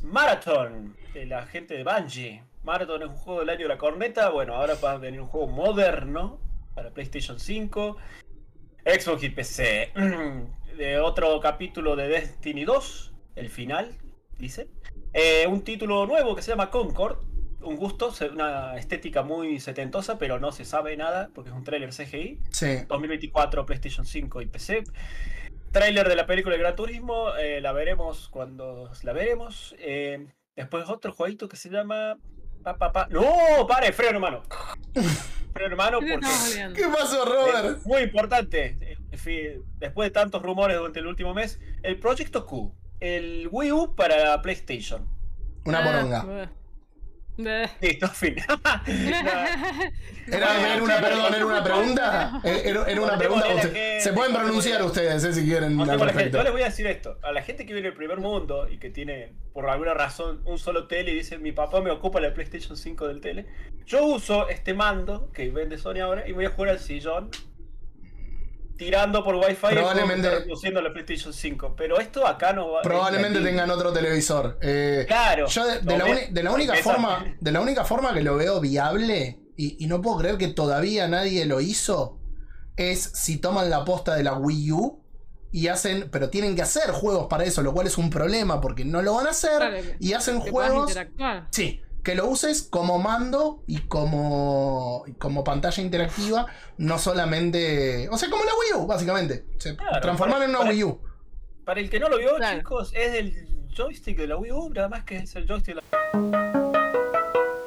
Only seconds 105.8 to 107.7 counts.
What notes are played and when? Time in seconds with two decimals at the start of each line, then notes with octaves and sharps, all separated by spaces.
105.93 D#5
106.14 G#3
106.33 D#5
106.54 C#4
106.74 D#5
106.94 B4
107.14 E5
107.35 B4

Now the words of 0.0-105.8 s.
Marathon, de la gente de Bungie. Marathon es un juego del año de la corneta. Bueno, ahora va a venir un juego moderno para PlayStation 5, Xbox y PC. De otro capítulo de Destiny 2, el final, dice. Eh, un título nuevo que se llama Concord. Un gusto, una estética muy setentosa, pero no se sabe nada porque es un tráiler CGI. Sí. 2024, PlayStation 5 y PC. Tráiler de la película de Gran Turismo, eh, la veremos cuando la veremos. Eh, después otro jueguito que se llama... Pa, pa, pa. ¡No! ¡Pare! ¡Freno hermano! Freno hermano ¿Qué te porque... ¿Qué pasó, Robert? Muy importante, en fin, después de tantos rumores durante el último mes, el Proyecto Q, el Wii U para PlayStation. Una Ah, poronga. bleh. Bleh. Listo, fin. Era, era una, perdón, era una pregunta. Era, era una pregunta. Usted- se pueden pronunciar ustedes, eh, si quieren. Gente. respecto. Yo les voy a decir esto. A la gente que vive en el primer mundo y que tiene, por alguna razón, un solo tele y dice, mi papá me ocupa la PlayStation 5 del tele. Yo uso este mando que vende Sony ahora y voy a jugar al sillón tirando por Wi-Fi Probablemente- y reproduciendo la PlayStation 5. Pero esto acá no va. Probablemente tengan otro televisor. Eh, Claro. Yo de, de No la, me- uni- de la única forma, de la única forma que lo veo viable, y, y no puedo creer que todavía nadie lo hizo, es si toman la posta de la Wii U y hacen, pero tienen que hacer juegos para eso, lo cual es un problema porque no lo van a hacer Claro, y hacen juegos. Sí, que lo uses como mando y como, y como pantalla interactiva, no solamente. O sea, como la Wii U, básicamente. Se Claro, transformar para- en una para- Wii U. Para el que no lo vio, Claro. chicos, es el joystick de la Wii U, nada más que es el joystick de